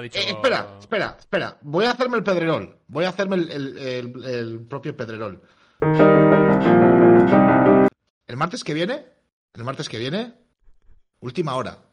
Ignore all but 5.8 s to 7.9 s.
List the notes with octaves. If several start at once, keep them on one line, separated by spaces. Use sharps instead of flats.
D#3
G3 D#4 A#4
D#3
G3 D#4 A#4
C2
A#2 F3
C2
A#2 F3
C2
C3 G3 D#4 G4
C2
C3 G3 D#4 G4